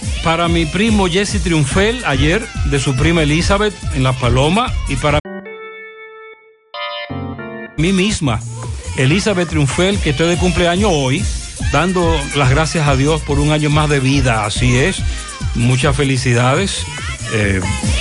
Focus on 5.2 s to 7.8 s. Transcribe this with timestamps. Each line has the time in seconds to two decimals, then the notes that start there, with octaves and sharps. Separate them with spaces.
5.25 G3 F#4
5.46 A4
6.74 D5 F5 B5 C6 D#6
7.10 F#2 C#3 A#3 C4
7.39 A3 F4 A#4